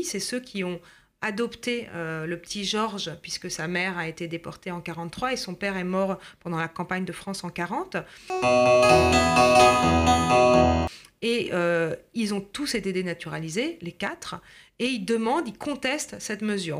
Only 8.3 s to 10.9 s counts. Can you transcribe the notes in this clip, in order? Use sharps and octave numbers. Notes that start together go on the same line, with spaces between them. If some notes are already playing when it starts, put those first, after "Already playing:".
Already playing: F#4
B2
B2
G#4
E2 F#4
B3 E4
B2 F#4
F#4
B3 G#4
E2
B3
B2
E2